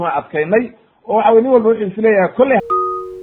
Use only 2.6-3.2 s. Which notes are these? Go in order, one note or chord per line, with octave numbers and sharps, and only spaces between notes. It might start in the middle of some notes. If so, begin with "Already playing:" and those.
Already playing: A#4
F#4 D#6